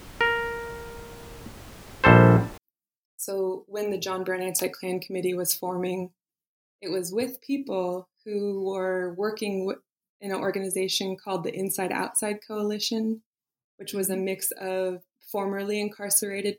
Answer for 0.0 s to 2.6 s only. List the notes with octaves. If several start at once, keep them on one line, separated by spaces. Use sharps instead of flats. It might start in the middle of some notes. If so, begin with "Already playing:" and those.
A#4
A#1 G3 A4 C5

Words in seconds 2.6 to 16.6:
So when the John Brown Anti Klan Committee was forming, it was with people who were working w- in an organization called the Inside Outside Coalition, which was a mix of formerly incarcerated